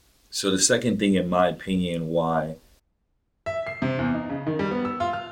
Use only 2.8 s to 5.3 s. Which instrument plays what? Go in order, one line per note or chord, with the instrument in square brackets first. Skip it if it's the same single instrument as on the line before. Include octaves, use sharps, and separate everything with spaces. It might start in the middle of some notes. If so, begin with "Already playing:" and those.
[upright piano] E5
C7
C3
E2
D#4
C#3
D#3
G3
B3
E6
F4
F6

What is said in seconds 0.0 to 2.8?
So, the second thing, in my opinion, why